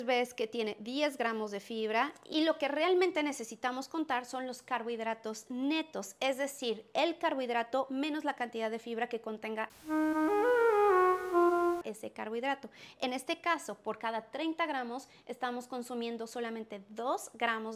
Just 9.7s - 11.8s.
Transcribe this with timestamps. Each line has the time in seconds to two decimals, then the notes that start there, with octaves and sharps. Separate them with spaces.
9.84 D#4
10.14 D#4
10.29 G#4
10.44 B4
10.58 A#4
10.72 G#4
10.92 F#4
11.32 F4
11.51 F4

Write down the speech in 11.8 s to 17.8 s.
ese carbohidrato. En este caso, por cada 30 gramos estamos consumiendo solamente 2 gramos